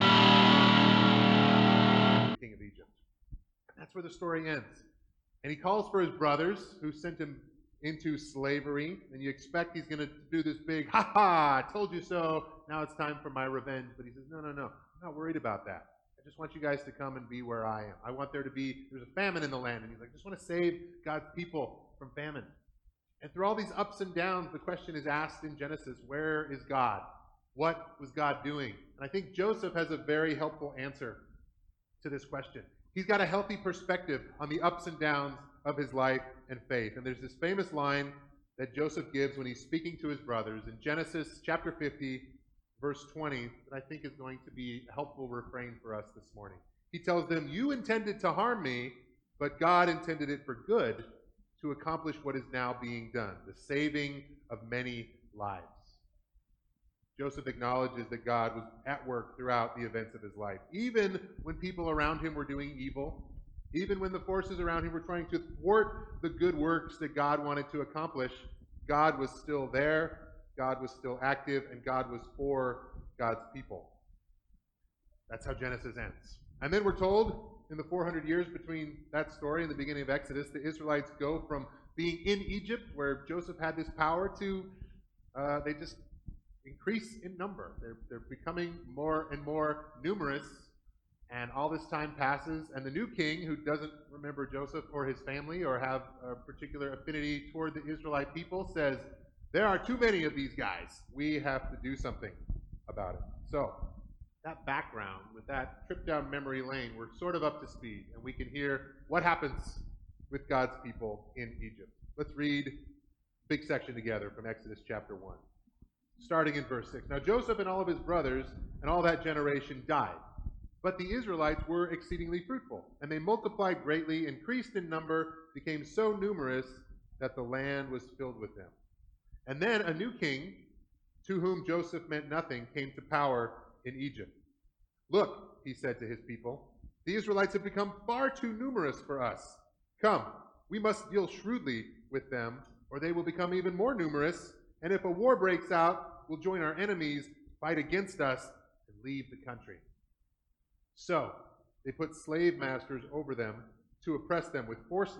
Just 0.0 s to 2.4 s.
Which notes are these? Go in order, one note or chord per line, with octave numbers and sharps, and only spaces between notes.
A#2 G3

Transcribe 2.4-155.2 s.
king of Egypt. And That's where the story ends. And he calls for his brothers who sent him into slavery. And you expect he's going to do this big, ha ha, I told you so. Now it's time for my revenge. But he says, no, no, no. I'm not worried about that. I just want you guys to come and be where I am. I want there to be, there's a famine in the land. And he's like, I just want to save God's people from famine. And through all these ups and downs, the question is asked in Genesis where is God? What was God doing? And I think Joseph has a very helpful answer to this question. He's got a healthy perspective on the ups and downs of his life and faith. And there's this famous line that Joseph gives when he's speaking to his brothers in Genesis chapter 50, verse 20, that I think is going to be a helpful refrain for us this morning. He tells them, You intended to harm me, but God intended it for good to accomplish what is now being done, the saving of many lives. Joseph acknowledges that God was at work throughout the events of his life. Even when people around him were doing evil, even when the forces around him were trying to thwart the good works that God wanted to accomplish, God was still there, God was still active, and God was for God's people. That's how Genesis ends. And then we're told in the 400 years between that story and the beginning of Exodus, the Israelites go from being in Egypt, where Joseph had this power, to uh, they just increase in number. They're, they're becoming more and more numerous, and all this time passes, and the new king, who doesn't remember Joseph or his family or have a particular affinity toward the Israelite people, says, There are too many of these guys. We have to do something about it. So, that background, with that trip down memory lane, we're sort of up to speed, and we can hear what happens with God's people in Egypt. Let's read a big section together from Exodus chapter 1, starting in verse 6. Now Joseph and all of his brothers and all that generation died. But the Israelites were exceedingly fruitful, and they multiplied greatly, increased in number, became so numerous that the land was filled with them. And then a new king, to whom Joseph meant nothing, came to power in Egypt. Look, he said to his people, the Israelites have become far too numerous for us. Come, we must deal shrewdly with them, or they will become even more numerous, and if a war breaks out, we'll join our enemies, fight against us, and leave the country. So they put slave masters over them to oppress them with forced